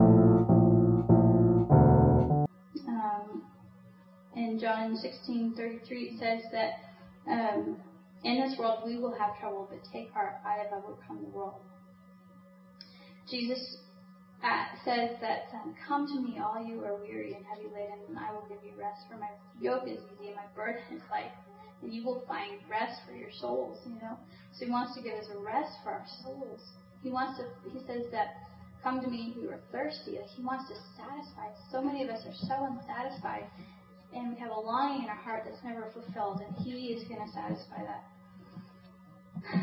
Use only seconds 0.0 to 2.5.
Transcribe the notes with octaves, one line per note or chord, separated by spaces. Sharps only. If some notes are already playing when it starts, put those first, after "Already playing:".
Already playing: A#1 A2 F3 A3
A#1 A2 F3
A#1 A2 F3
E1 D2 D3
D3